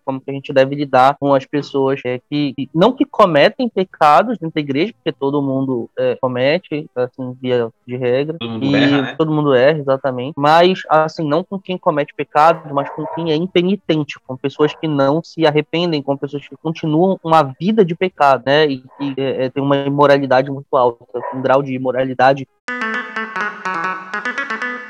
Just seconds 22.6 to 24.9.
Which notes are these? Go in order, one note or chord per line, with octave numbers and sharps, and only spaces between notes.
B3
A3
B3
A3
F#3
G#3
F#3
E3
F#3
G#3
B3
C#4
A3
B3